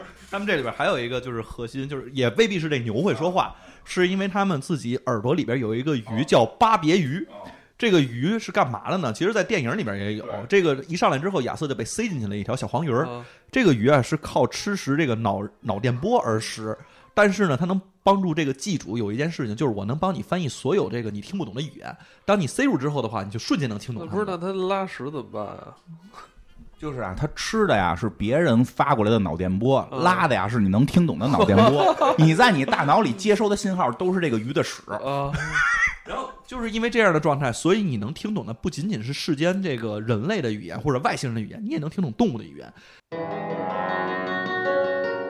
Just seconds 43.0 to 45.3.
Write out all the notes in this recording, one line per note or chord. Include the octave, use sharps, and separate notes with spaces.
G2 E3
G#3
F#2 E3
C4
F#4
F#4
F#4
F#4
G2 C#4
F#4
A#4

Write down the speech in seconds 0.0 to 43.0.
他们这里边还有一个就是核心，就是也未必是这牛会说话，是因为他们自己耳朵里边有一个鱼叫巴别鱼。这个鱼是干嘛的呢？其实，在电影里边也有。这个一上来之后，亚瑟就被塞进去了一条小黄鱼儿。啊这个鱼啊是靠吃食这个脑脑电波而食，但是呢，它能帮助这个记主有一件事情，就是我能帮你翻译所有这个你听不懂的语言。当你塞入之后的话，你就瞬间能听懂不是那他拉屎怎么办啊？就是啊，他吃的呀是别人发过来的脑电波，嗯拉的呀是你能听懂的脑电波。你在你大脑里接收的信号都是这个鱼的屎。啊，然后就是因为这样的状态，所以你能听懂的不仅仅是世间这个人类的语言或者外星人的语言，你也能听懂动物的语言。